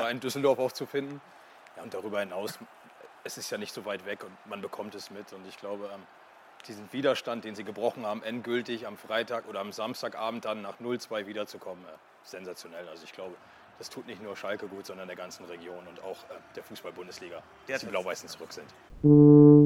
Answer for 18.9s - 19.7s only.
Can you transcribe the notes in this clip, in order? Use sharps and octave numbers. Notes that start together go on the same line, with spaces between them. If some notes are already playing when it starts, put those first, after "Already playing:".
D3